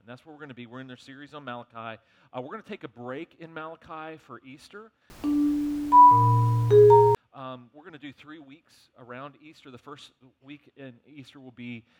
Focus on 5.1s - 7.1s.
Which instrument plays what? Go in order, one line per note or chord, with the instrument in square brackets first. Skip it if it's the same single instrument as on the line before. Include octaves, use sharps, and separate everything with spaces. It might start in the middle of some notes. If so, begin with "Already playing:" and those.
[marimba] D4
B5
A#2
G#4
A#5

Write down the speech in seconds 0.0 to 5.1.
That's where we're going to be. We're in their series on Malachi. Uh, we're going to take a break in Malachi for Easter.